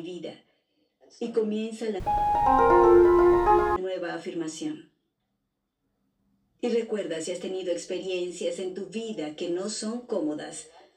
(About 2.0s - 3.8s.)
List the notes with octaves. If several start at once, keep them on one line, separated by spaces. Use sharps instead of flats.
G#5
G#5
A#5
C4
A#4
F4
A4
B5
F4
A#5
G#4
F4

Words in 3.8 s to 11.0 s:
nueva afirmación. Y recuerda si has tenido experiencias en tu vida que no son cómodas,